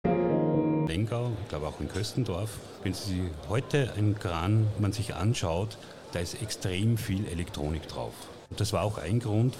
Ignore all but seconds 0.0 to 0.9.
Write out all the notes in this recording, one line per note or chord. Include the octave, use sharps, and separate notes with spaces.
F3 A#3 C#4 G#4 C5
D#3
D#3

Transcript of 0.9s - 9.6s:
Lengau, ich glaube auch in Köstendorf. Wenn Sie heute einen Kran man sich anschaut, da ist extrem viel Elektronik drauf. Und das war auch ein Grund,